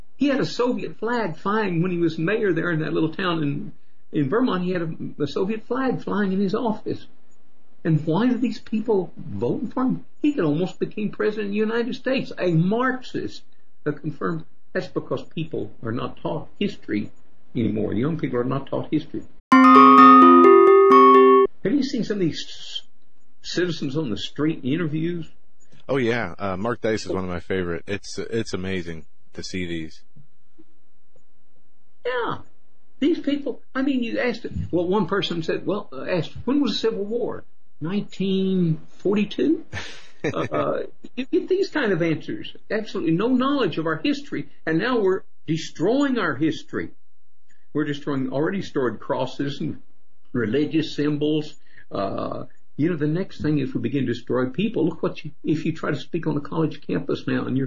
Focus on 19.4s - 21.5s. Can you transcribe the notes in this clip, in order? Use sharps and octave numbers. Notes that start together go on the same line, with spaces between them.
C4 C6
D#6
G#4 C#6
C4 D#6
F4
G4
G4
C4 C#6
G4